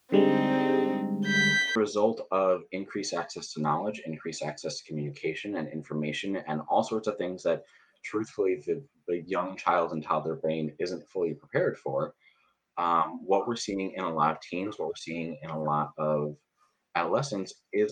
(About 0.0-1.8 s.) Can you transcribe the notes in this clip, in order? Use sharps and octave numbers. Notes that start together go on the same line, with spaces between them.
D3 G3 G#3 C4 D#4
G6 B6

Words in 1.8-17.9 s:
result of increased access to knowledge, increased access to communication and information, and all sorts of things that truthfully the, the young child and toddler brain isn't fully prepared for, um, what we're seeing in a lot of teens, what we're seeing in a lot of adolescents is